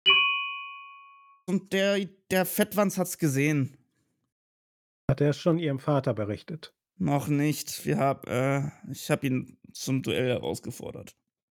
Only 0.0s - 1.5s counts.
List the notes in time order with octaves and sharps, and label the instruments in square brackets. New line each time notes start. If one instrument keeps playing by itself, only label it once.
[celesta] C#6 D7 D#7 F#7